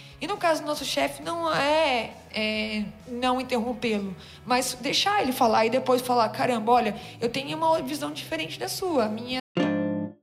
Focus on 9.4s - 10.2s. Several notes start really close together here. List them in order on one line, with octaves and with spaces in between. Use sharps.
F3 D4 G#2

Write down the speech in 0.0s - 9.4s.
e no caso do nosso chefe, não é, é não interrompê-lo, mas deixar ele falar e depois falar: caramba, olha, eu tenho uma visão diferente da sua, a minha é